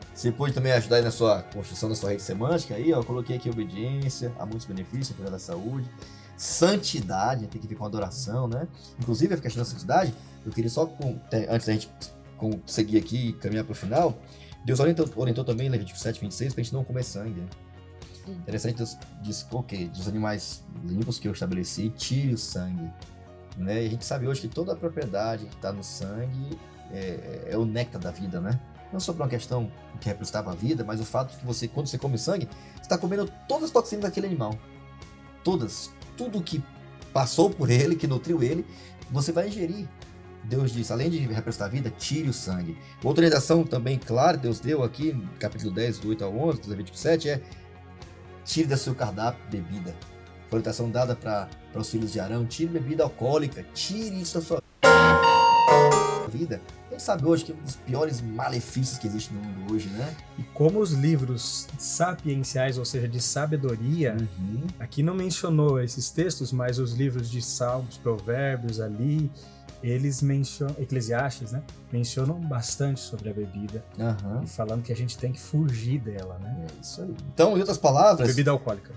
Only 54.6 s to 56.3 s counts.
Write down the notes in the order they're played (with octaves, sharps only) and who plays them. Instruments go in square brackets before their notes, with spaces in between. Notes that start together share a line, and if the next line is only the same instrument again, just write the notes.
[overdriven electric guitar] E2 C#5 [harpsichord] C4 A#4
[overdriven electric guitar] A5 A#5
[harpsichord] B2 D3
G4 G#4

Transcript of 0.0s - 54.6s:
Você pode também ajudar aí na sua construção da sua rede semântica aí, ó. Eu coloquei aqui obediência, há muitos benefícios, cuidar da saúde. Santidade, tem que ver com adoração, né? Inclusive, a questão da santidade, eu queria só, com- te- antes da gente com- seguir aqui e caminhar para o final, Deus orientou, orientou também em Levítico 7, 26, pra gente não comer sangue. Interessante, Deus diz, ok, dos animais limpos que eu estabeleci, tire o sangue. Né? E a gente sabe hoje que toda a propriedade que está no sangue é, é o néctar da vida, né? Não só por uma questão que representava a vida, mas o fato de que você, quando você come sangue, está comendo todas as toxinas daquele animal. Todas. Tudo que passou por ele, que nutriu ele, você vai ingerir. Deus diz, além de representar a vida, tire o sangue. Outra orientação também clara, Deus deu aqui, capítulo 10, do 8 ao 11, do Levítico 7, é tire da seu cardápio bebida. A orientação dada para os filhos de Arão, tire bebida alcoólica, tire isso da sua